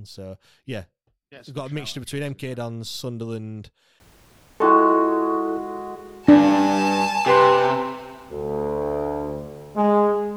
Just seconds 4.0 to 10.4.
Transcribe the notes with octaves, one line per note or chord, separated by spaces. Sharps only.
G#3 E4 F#4 A4
G2 D4 G#5 A5
C3 G4 B4 C6
D2
G#3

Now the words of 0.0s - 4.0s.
So yeah, we've got a mixture between MK Dons, Sunderland.